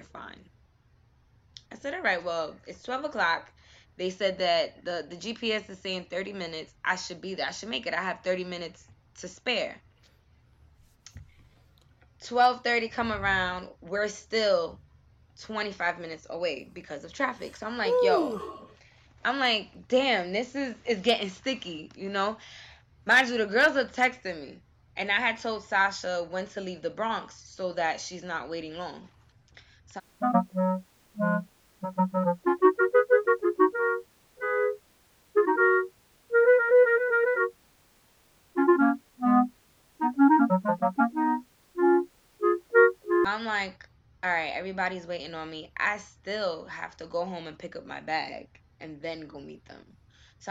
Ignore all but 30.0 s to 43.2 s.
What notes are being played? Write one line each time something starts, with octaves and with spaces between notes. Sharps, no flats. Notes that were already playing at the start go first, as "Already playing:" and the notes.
G#3 B3
F#3 A#3
F#3
F3 G#3
F#3
F#3
F#3
F3
C#4 F4
D#4 F#4
F#4 A#4
G#4 B4
G#4 B4
F#4 A#4
F4 G#4
D#4 F#4
F#4 A#4
G#4 B4
F4 G#4
D#4 F#4
F#4 A#4
A#4
B4
A#4
B4
A#4
B4
A#4
B4
F#4 A#4
C#4 F4
C#4 F4
A#3 C#4
G#3 B3
B3 D#4
C#4
D#4
A#3 C#4
F#3
F3 G#3
F#3 A#3
A#3 C#4
B3 D#4
C#4 F4
F4 G#4
F#4 A#4
F4 G#4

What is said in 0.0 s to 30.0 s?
fine. I said, all right, well, it's 12 o'clock. They said that the, the GPS is saying 30 minutes. I should be there. I should make it. I have 30 minutes to spare. 12:30 come around, we're still 25 minutes away because of traffic. So I'm like, yo, I'm like, damn, this is is getting sticky, you know. Mind you, the girls are texting me, and I had told Sasha when to leave the Bronx so that she's not waiting long. So